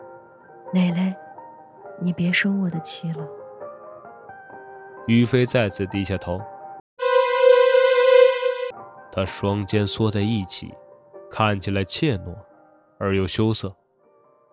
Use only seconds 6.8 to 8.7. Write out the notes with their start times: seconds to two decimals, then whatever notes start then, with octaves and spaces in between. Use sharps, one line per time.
6.98 B4 C5